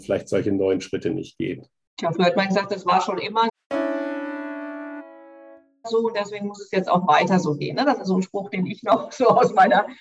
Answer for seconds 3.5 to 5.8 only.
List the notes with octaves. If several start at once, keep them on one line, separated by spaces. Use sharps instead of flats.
C#4 D4 E4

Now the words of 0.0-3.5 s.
vielleicht solche neuen Schritte nicht geht? Tja, früher hat man gesagt, das war schon immer